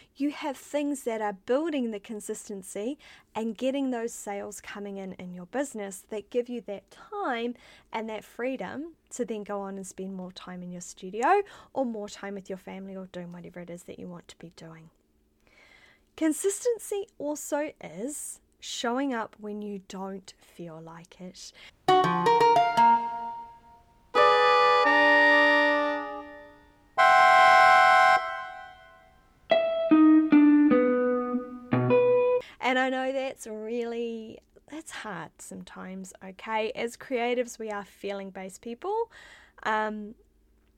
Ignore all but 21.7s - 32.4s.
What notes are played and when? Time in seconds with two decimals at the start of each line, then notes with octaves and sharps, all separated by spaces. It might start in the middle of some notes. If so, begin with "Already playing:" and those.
21.88 F#4
22.04 F3
22.26 A#4
22.40 A#4
22.56 F5
22.77 A#3
24.15 G#4 B4 D5
24.85 D4 A#5
26.98 E5 F#5 G5 C6
29.51 E5
29.91 D#4
30.32 D4
30.71 B3
31.73 B2
31.90 B4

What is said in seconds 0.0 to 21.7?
You have things that are building the consistency and getting those sales coming in in your business that give you that time and that freedom to then go on and spend more time in your studio or more time with your family or doing whatever it is that you want to be doing. Consistency also is showing up when you don't feel like it.